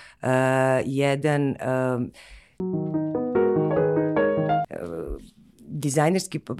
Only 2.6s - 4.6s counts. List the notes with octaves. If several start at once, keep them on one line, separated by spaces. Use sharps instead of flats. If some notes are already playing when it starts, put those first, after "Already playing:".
Already playing: F#3
D#3
D#4
B3
G#3 F#4 A#4
D#3
C#5
D#3 G#4 B4
D#4
G#3 A#4 C#5
D#3
F5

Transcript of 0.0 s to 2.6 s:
uh, jedan uh,